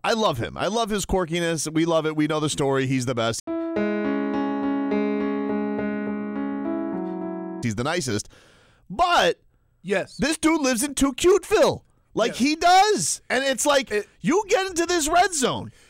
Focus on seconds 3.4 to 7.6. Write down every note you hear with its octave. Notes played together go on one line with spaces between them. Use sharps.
E4
G#3
C#4
C#4
C#4
G#3
C#4
G#3
G#3
G#3
C#4
E4
F#3
E4